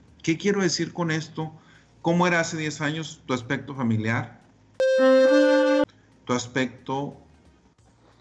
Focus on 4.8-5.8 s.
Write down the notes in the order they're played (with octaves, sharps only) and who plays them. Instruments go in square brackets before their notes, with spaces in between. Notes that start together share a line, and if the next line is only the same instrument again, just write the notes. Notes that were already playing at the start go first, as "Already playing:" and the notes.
Already playing: [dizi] C5
[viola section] C4
D4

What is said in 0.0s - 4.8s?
¿Qué quiero decir con esto? ¿Cómo era hace 10 años tu aspecto familiar,